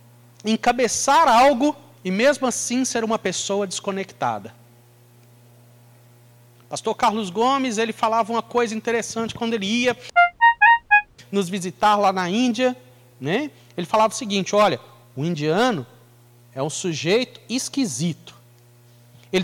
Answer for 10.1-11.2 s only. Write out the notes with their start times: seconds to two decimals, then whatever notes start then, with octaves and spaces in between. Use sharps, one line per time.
10.17 F5
10.42 A#5
10.62 G#5
10.66 A#5
10.92 G#5